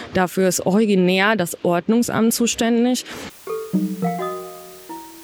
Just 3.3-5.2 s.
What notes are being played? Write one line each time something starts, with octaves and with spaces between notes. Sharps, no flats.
G4 A4 F6
F#3 G3 D#4
F3 A#4 F5 G5
F#4 D#5 G5 D#6
E4